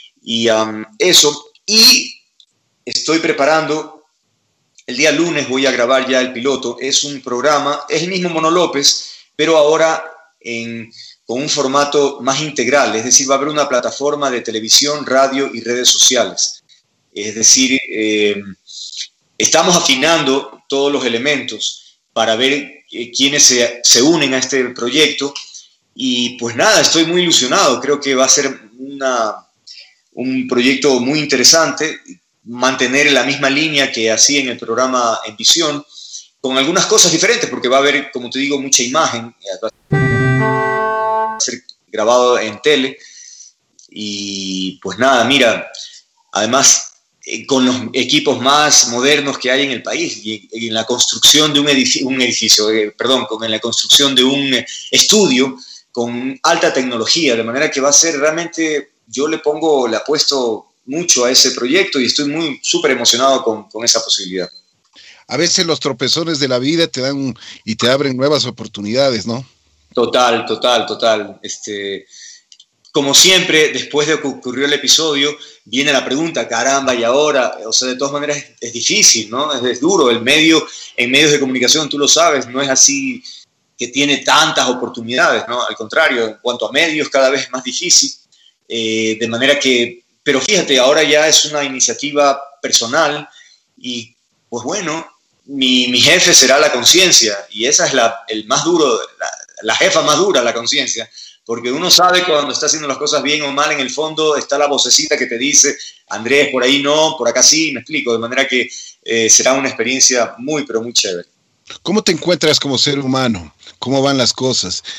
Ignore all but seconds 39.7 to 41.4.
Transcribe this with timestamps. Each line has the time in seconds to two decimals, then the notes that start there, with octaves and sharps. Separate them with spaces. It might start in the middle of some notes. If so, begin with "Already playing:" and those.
39.92 D3 G4
40.02 C3
40.10 A#2
40.20 C3
40.39 A3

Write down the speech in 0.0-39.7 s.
y eso. Y estoy preparando, el día lunes voy a grabar ya el piloto, es un programa, es el mismo Mono López, pero ahora con un formato más integral, es decir, va a haber una plataforma de televisión, radio y redes sociales. Es decir, eh, estamos afinando todos los elementos para ver eh, quienes se, se, unen a este proyecto. Y pues nada, estoy muy ilusionado, creo que va a ser una, un proyecto muy interesante, mantener la misma línea que hacía en el programa En Visión, con algunas cosas diferentes, porque va a haber, como te digo, mucha imagen, va a